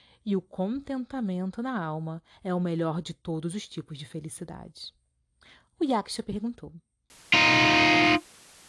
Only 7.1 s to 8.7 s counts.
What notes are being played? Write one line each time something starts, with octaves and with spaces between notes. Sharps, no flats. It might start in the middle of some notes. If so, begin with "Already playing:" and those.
D#4 F4